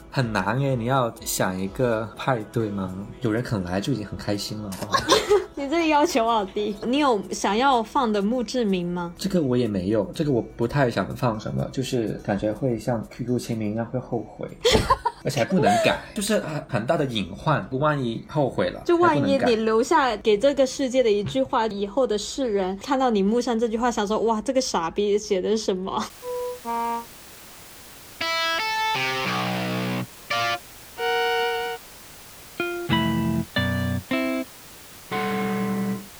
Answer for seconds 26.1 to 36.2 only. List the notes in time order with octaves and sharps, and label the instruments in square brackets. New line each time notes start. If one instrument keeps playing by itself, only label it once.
[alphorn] B4
A#3
[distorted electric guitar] E4
A4
C3
B1
F4 D5
[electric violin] A#4 F#5
[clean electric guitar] F4
C2 F2 E3 A3 E4 B5
F#2 B2 D5
C4 E4
B1 G3 A4 F#5 C6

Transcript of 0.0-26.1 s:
很难耶，你要想一个派对吗？有人肯来就已经很开心了，好不好？你这个要求好低。你有想要放的墓志铭吗？这个我也没有，这个我不太想放什么，就是感觉会像 QQ 签名一样会后悔，而且还不能改，就是很很大的隐患。万一后悔了，就万一你留下给这个世界的一句话，以后的世人看到你墓上这句话，想说哇，这个傻逼写的是什么？